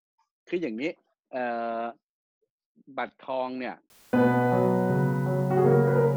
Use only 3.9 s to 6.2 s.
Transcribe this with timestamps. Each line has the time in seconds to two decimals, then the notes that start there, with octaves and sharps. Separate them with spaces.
4.13 B2 B3 B4
4.52 F#3
4.89 C#3
5.26 F#3
5.51 F#4
5.57 G#4
5.64 C#3 A#3 A#4
5.87 B4
5.95 A#4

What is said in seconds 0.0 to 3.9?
คืออย่างนี้บัตรทองเนี่ย